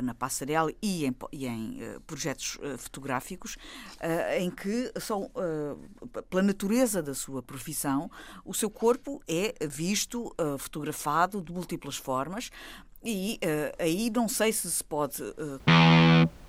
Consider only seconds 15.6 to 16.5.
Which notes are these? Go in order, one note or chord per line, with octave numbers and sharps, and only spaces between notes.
E2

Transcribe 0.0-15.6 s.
na passarela e em, e em uh, projetos uh, fotográficos em que são, pela natureza da sua profissão, o seu corpo é visto, fotografado de múltiplas formas, e uh, aí não sei se se pode uh,